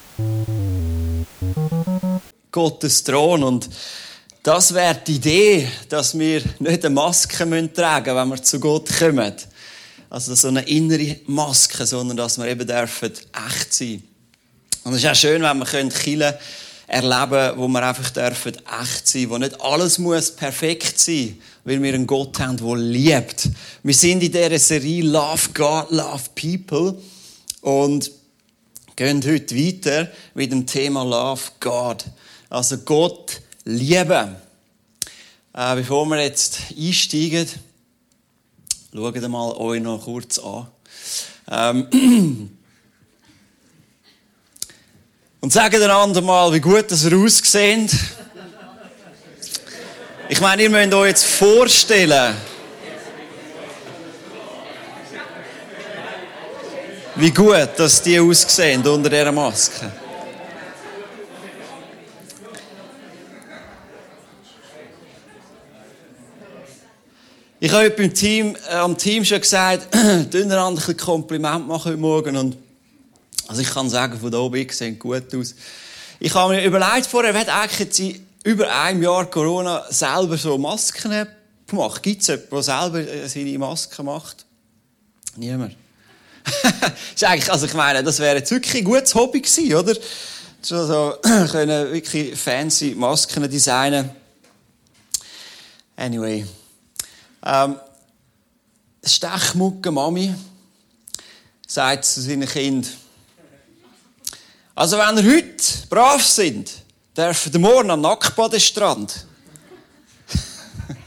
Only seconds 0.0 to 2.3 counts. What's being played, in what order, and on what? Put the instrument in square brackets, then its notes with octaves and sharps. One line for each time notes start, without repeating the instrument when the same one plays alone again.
[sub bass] A2
A2
G2
F#2
E2
F#2
D#3
E3
F#3
F#3